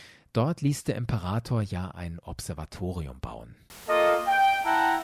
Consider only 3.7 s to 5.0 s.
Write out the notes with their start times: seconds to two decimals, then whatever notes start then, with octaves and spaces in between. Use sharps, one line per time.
3.88 A#3 F4 A4 D#5
4.28 G5
4.65 E4 F#5 G5 A5 A#5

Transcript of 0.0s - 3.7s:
Dort ließ der Imperator ja ein Observatorium bauen.